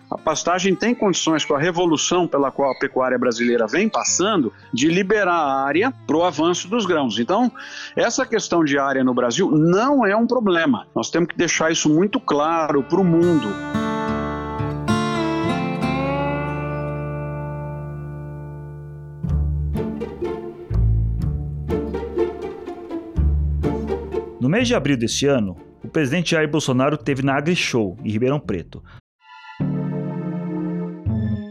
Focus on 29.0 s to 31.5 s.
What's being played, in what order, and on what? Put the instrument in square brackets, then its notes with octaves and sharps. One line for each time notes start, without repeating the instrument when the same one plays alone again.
[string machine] A5 B5 F6
[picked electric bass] D3 F#3 C4 [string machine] F3 D#4 A4
[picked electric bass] F#2 A#2 A3 [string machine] G#3 A6